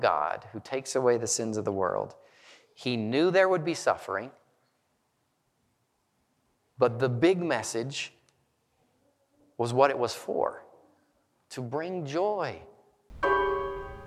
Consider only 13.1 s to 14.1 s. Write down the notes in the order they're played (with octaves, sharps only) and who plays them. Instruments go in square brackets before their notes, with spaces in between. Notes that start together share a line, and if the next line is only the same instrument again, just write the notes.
[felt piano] G4 G#4 C#5 B5 C#6 G6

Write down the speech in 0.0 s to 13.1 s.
God who takes away the sins of the world, he knew there would be suffering. But the big message was what it was for to bring joy,